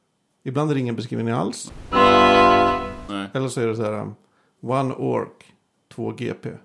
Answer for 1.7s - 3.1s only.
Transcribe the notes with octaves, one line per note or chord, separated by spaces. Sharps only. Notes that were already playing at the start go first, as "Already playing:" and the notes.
G2 B3 F4 E5 C6 E6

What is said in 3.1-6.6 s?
Nej. Eller så är det så här, um, one ork, två GP.